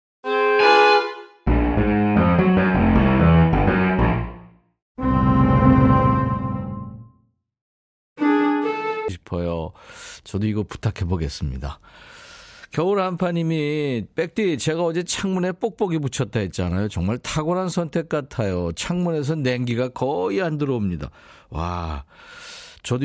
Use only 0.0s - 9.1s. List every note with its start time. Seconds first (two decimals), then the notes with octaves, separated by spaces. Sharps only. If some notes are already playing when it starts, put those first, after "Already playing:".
0.25 C4 G#4
0.60 D4 F4 B4 G#5
1.47 A#1
1.77 G#2
2.16 F2
2.39 F#3
2.57 F#2
2.74 F1
2.95 C2
3.19 E2
3.53 G1
3.67 F#2
3.99 A#1
5.01 F1 C2 G2 A#2 C#3 C4
8.19 D4 G#4
8.64 A4